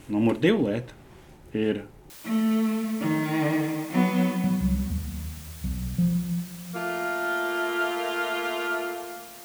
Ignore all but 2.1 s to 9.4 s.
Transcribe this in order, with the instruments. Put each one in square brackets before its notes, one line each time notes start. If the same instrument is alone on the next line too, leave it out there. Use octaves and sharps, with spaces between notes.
[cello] A3
D#3
F#3 B3
[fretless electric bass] F#3
C2
D#2
B1
F3
[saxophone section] A3 A#3 F4